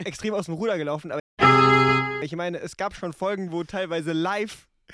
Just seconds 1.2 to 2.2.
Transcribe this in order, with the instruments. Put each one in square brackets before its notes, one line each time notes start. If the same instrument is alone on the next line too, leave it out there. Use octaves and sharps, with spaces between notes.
[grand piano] C3 [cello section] G#4 [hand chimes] E6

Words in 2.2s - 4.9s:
ich meine, es gab schon Folgen, wo teilweise live